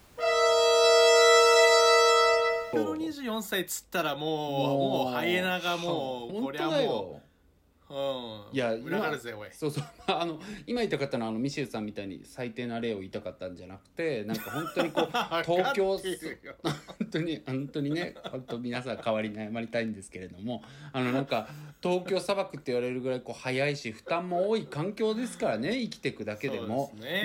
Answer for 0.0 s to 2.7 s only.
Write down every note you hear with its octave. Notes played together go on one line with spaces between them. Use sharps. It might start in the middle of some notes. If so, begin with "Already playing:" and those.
A#4 D#5 E5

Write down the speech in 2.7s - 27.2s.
東京の24歳っつったらも うもうハイエナがもう本こりゃもう。うんいや裏があるぜおい。そうそう。あの今言いたかったのはあのミシェルさんみたいに最低な例を言いたかったんじゃなくてなんか本当にこう東京本当に本当にね本当皆さん代わりに謝りたいんですけれどもあのなんか東京砂漠って言われるぐらいこう早いし負担も多い環境ですからね生きていくだけでも。ね。